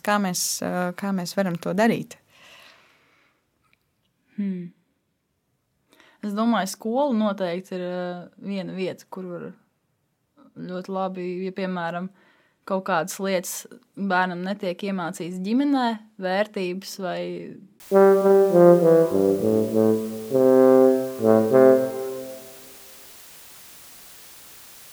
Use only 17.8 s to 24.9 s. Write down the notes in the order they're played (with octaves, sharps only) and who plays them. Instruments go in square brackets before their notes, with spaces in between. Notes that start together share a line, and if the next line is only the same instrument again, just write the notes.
[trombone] G3
G3
F3
E3
G2
A2
A2
C3
A2
C3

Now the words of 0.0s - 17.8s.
Kā mēs, uh, kā mēs varam to darīt? Hmm. Es domāju, skola noteikti ir eh, viena vieta, kur var ļoti labi, ja piemēram kaut kādas lietas bērnam netiek iemācītas ģimenē, vērtības vai